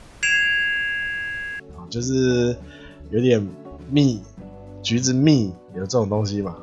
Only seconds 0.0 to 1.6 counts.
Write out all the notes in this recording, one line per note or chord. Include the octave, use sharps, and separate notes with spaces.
G#6 C7 D7 E7 F7